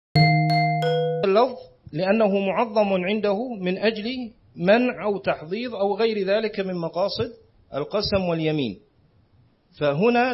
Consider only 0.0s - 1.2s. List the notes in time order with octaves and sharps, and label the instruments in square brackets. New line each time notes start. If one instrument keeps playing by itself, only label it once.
[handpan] D#3 [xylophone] F5
[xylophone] F5
B4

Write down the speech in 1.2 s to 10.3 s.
اللفظ لأنه معظم عنده من أجل منع أو تحضيض أو غير ذلك من مقاصد القسم واليمين. فهنا